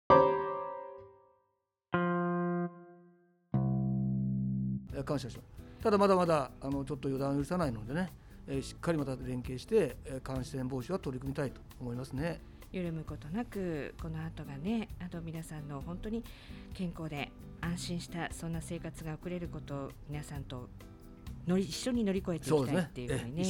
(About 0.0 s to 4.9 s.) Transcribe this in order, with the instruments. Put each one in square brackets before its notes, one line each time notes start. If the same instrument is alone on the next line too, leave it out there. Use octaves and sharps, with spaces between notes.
[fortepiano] G4 C5 C#5 A#5 B5 D6
[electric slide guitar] F3
[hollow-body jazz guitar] C2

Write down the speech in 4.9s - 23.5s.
感謝しますただまだまだあのちょっと予断を許さないのでね、え、しっかりまた連携して感染防止は取り組みたいと思いますね。緩むことなくこの後がねあと皆さんの本当に健康で安心したそんな生活が送れることを皆さんと乗り一緒に乗り越えていきたいっていうふうにね、ね。